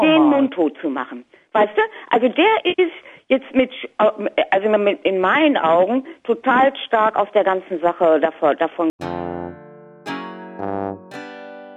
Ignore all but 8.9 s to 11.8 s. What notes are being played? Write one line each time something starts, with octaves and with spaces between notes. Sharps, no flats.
F2 D3 F3 A3
F#3 A#3 C#4 E4 G#4
G2
G3 B3 D4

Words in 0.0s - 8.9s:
den mundtot zu machen. Weißt du? Also der ist jetzt mit, also in meinen Augen total stark aus der ganzen Sache davon, davon